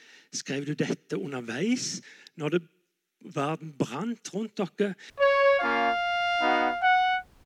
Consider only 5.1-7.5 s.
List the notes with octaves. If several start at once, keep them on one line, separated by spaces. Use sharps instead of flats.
C#5
A#3 C#4 F4 F5
B3 D#4 F#4
F#5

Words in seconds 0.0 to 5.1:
Skrev du dette underveis, når det, verden brant rundt dere?